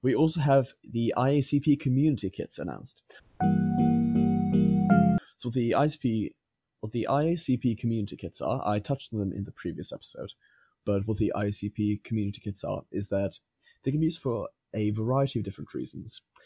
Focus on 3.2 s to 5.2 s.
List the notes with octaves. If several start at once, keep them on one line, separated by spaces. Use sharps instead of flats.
G1 G2 E3 G3 A#3 F#5
G1 G2 E3 G3 A#3
G1 G2 E3 G3 A#3
G1 G2 E3 G3 A#3
F#2 C#3 F3 G#3 F5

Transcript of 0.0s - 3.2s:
We also have the IACP community kits announced.